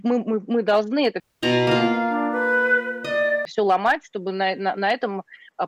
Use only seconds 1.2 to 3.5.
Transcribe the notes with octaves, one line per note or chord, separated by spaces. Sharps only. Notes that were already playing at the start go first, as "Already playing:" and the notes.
B2 A#5 C6
A#3 F4 F5
D4
B4
D5 D#5